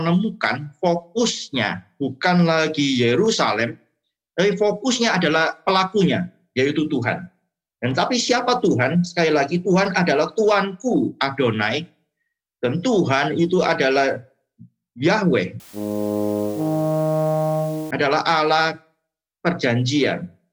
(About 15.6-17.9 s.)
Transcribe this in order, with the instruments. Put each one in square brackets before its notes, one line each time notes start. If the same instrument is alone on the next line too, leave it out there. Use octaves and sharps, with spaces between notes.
[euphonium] G#2
D#3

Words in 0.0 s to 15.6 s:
menemukan fokusnya bukan lagi Yerusalem, tapi fokusnya adalah pelakunya, yaitu Tuhan. Dan tapi siapa Tuhan? Sekali lagi Tuhan adalah Tuanku Adonai dan Tuhan itu adalah Yahweh,